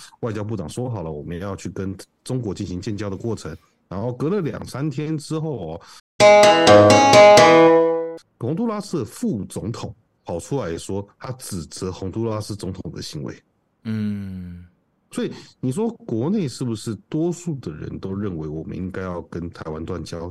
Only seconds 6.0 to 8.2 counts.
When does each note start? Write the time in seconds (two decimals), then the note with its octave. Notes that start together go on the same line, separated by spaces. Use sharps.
6.20 G#3
6.43 E3
6.67 G#2
6.90 C#4
7.13 G#3
7.37 E3